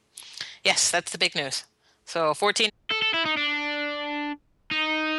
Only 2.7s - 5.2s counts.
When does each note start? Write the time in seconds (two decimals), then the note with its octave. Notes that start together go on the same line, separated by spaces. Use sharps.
2.91 A4
3.02 A4
3.14 E4
3.25 D#4
3.37 D4
4.71 D#4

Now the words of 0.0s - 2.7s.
Yes, that's the big news. So, fourteen